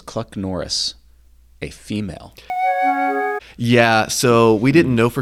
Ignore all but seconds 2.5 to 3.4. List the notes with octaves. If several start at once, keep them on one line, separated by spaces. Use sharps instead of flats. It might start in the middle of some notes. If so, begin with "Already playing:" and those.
Already playing: F#5
C#5
C#4
G#4